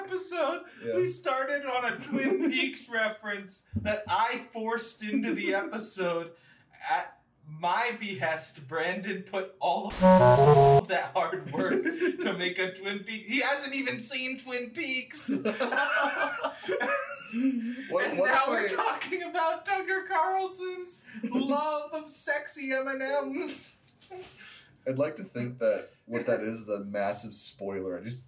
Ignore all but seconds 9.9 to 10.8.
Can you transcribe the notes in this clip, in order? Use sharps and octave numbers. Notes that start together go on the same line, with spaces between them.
F#3
B2
C#3
D3
C#3